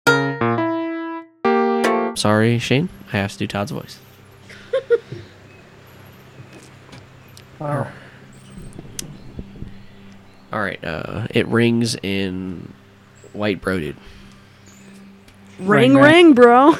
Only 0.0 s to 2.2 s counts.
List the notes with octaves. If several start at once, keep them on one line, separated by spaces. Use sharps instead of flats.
C#3 A#4
A#2
E4
A#3 G4
F3 A3